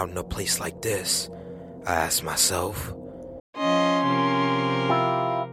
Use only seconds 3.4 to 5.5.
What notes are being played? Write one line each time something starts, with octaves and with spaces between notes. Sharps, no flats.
F3 C#4 D#5 C6
C3 F3 A#4
E4 F4 G4